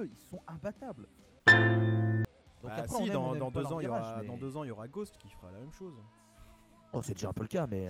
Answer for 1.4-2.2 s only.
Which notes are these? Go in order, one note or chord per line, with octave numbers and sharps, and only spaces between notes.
A2 A3 C4 F4 A6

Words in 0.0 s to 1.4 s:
Ils sont imbattables.